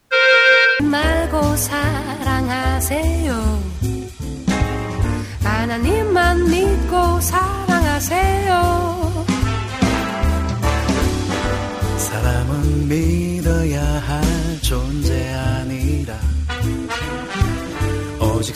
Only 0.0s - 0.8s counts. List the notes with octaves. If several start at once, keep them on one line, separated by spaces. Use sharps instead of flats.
A#4 C5